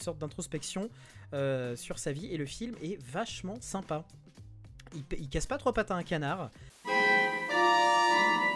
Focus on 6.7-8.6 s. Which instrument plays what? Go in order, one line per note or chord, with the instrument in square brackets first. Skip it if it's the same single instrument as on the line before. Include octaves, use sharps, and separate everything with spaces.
[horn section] G#4 C5 G5 [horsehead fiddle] B5
[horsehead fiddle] F4 [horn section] D5 A#5
[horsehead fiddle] B5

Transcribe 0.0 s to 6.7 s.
sorte d'introspection sur sa vie. Et le film est vachement sympa. Il, casse pas trois pattes à un canard,